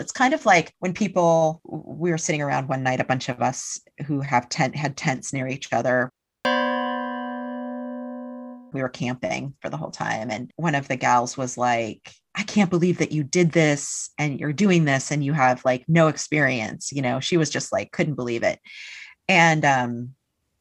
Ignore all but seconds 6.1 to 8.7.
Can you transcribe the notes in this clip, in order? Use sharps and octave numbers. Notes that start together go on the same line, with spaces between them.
B3 C5 D5 B5 C6 G#6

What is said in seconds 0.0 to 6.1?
It's kind of like when people we were sitting around one night a bunch of us who have tent had tents near each other.